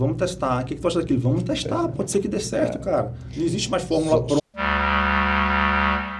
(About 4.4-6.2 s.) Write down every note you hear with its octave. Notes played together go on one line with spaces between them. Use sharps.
D2 G3